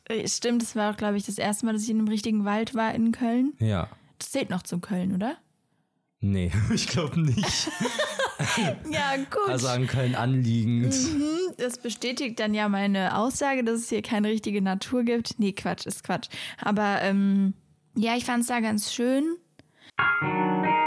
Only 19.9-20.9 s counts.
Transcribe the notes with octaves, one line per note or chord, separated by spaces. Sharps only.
G#4 C#6 F6
D#3 F#3 D4
D#4 G#4 A#4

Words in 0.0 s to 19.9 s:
Äh, Stimmt, das war auch, glaube ich, das erste Mal, dass ich in einem richtigen Wald war in Köln. Ja. Das zählt noch zu Köln, oder? Nee, ich glaube nicht. Ja, gut. Also an Köln anliegend. Das bestätigt dann ja meine Aussage, dass es hier keine richtige Natur gibt. Nee, Quatsch, ist Quatsch. Aber ähm, ja, ich fand es da ganz schön.